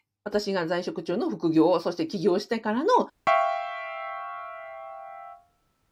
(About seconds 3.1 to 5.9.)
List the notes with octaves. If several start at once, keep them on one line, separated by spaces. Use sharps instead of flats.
E5 F5 G5 C#6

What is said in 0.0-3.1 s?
私が在職中の副業、そして起業してからの、